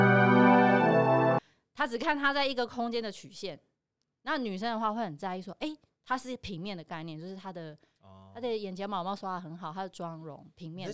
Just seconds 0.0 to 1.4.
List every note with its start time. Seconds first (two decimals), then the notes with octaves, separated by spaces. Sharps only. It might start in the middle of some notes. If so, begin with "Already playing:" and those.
Already playing: B2 G3 B3 F#5 G5
0.31 A5
0.76 C3 E3 A3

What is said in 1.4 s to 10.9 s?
他只看她在一个空间的曲线。那女生的话会很在意说，哎，它是平面的概念，就是它的她的眼睫毛毛刷的很好，它的妆容平面。